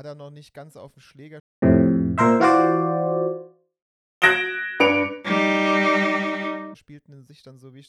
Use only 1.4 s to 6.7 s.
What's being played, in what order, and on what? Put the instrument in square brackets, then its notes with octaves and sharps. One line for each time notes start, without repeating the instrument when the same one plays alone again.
[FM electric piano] F2 A2 C3
A#2 A#4 C5 E5
E3 F4 F#4 C5 D5
[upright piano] F#6 G#6 A#6 D7 E7 G7
G2 D4 B4 C#7 D7 F7
[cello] G3 D#4